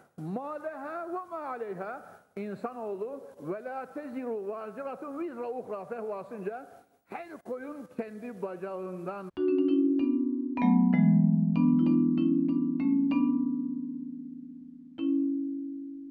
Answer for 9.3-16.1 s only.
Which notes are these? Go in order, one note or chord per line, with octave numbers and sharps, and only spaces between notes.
D4 F#4
C#4
D4
C#4 E4
B3 D4
B3
F#3 A3
E3 G#3
B3 D4
E4
B3 D4
C#4 E4
B3 D4
A3 C#4
B3 D4
C#4 E4